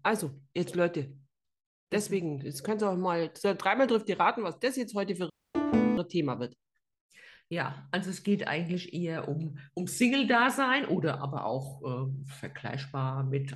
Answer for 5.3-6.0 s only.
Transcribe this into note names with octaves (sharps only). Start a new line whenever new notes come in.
D4 E4
A3 B3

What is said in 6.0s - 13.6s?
ein Thema wird. Ja, also es geht eigentlich eher um, um Single-Dasein oder aber auch äh, vergleichbar mit